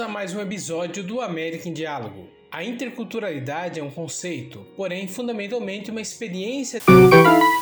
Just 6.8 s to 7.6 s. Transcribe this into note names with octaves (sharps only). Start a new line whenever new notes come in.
A1 C3 F#3 F#4 D6
E3 G4 B4 G5 C#6 D7
D#4 E4 A4 F5 B5
B5